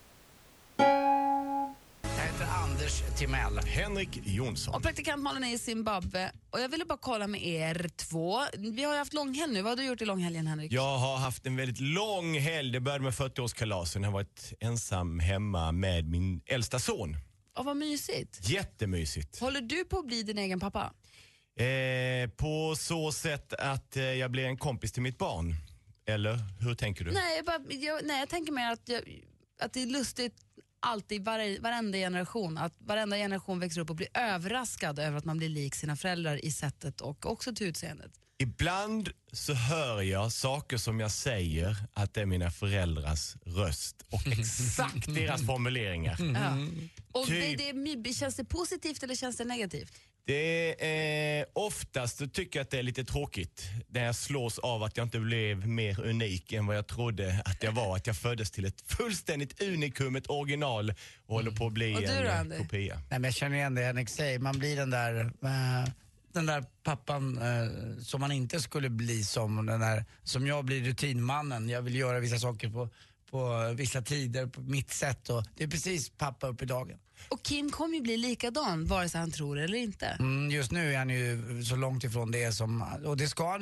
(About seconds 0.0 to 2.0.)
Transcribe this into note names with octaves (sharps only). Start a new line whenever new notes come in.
C#4 G5 G#5